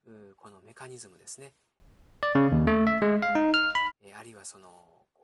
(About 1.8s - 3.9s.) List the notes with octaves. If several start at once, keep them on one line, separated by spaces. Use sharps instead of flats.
D5
C#3
D#2
A3
E5
G#3
F5
D#4
F6
B5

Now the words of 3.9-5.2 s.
あるいはその